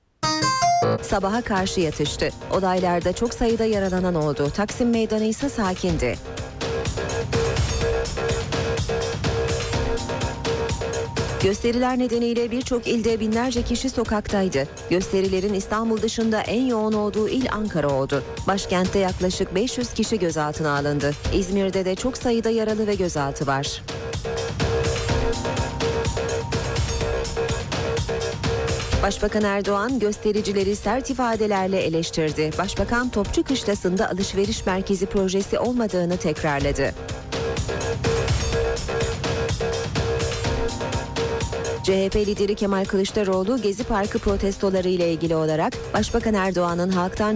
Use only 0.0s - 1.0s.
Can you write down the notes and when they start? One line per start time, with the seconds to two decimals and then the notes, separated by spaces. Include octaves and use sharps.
0.23 D#4
0.42 C5
0.62 F5
0.82 A1